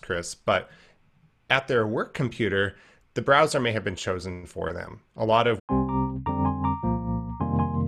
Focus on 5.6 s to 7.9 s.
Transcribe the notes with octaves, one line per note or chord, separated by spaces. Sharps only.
C2 C3 G3 C4 G#5 C6
A#5 D6
F2 D3 G3 C4 A#5 D6
G#5 C6
A#5 D6
C2 A#2 F3 A#3
F2 C3 D#3 G3 A#3 G#5 C6
G#5 C6